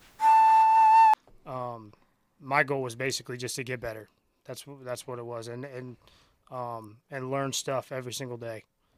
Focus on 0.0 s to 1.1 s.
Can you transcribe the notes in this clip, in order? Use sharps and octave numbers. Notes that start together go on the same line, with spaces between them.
A5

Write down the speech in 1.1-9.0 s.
um, my goal was basically just to get better. That's that's what it was, and and um, and learn stuff every single day,